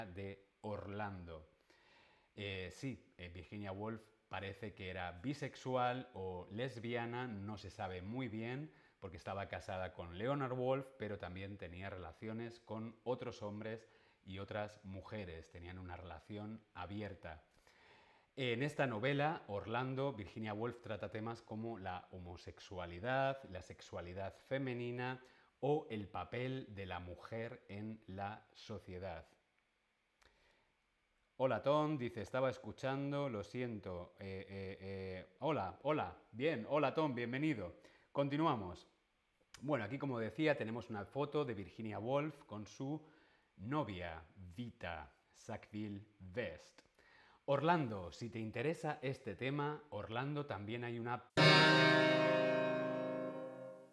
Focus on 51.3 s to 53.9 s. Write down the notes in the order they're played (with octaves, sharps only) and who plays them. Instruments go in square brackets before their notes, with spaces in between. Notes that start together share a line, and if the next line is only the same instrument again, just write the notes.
[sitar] C3 D#3 F#3